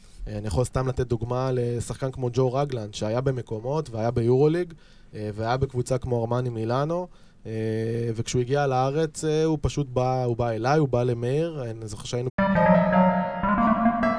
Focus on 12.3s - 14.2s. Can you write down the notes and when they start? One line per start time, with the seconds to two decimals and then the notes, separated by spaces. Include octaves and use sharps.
12.38 G3 D5
12.55 F3 D#5
12.66 F#3
12.74 E5
12.92 F#3 F5
13.43 G3
13.49 G#3
13.58 A#3
13.67 A3
13.85 A#3
14.03 A#3 E5